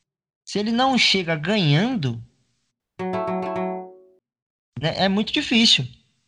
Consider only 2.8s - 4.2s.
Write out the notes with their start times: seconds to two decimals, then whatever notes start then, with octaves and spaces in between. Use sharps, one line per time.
2.99 F#3
3.13 A3 E4
3.27 F#3
3.42 A3 E4
3.56 F#3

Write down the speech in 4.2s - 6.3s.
né, é muito difícil.